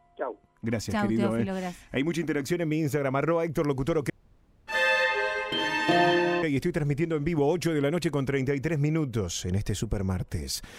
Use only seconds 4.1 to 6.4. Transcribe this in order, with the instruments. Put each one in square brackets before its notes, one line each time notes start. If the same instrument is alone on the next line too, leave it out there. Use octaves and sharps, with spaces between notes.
[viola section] C5 D#5 A5
G#4 C5
[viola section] D#4 A5 [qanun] C6
[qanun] F3 C6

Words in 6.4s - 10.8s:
Estoy transmitiendo en vivo 8 de la noche con 33 minutos en este super martes,